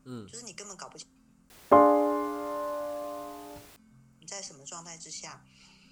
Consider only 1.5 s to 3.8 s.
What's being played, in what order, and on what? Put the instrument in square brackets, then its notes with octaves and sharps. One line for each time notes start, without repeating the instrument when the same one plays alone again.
[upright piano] D4 G#4 F5 C6